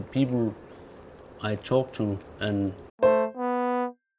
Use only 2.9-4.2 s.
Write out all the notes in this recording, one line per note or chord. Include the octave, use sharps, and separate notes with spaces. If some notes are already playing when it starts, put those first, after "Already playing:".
A3 C5
B3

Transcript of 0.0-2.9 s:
people I talk to and